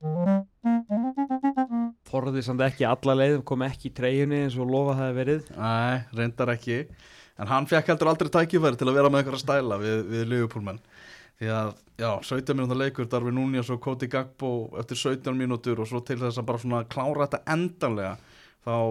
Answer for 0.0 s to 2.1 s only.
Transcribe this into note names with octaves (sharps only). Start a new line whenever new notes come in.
D#3
F3
G3
A#3
G#3
A#3
C4
C#4
C4
C#4
C4
A#3